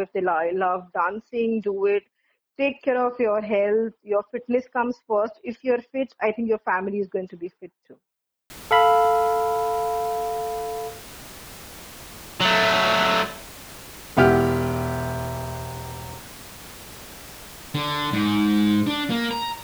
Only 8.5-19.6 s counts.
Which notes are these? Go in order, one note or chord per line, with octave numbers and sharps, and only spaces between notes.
A4 F5 B5
F#3 A3
E1 B3 E4 G4 F6
D3
G#2
D4
A#3
A#5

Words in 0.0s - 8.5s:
If they love dancing, do it. Take care of your health. Your fitness comes first. If you're fit, I think your family is going to be fit too.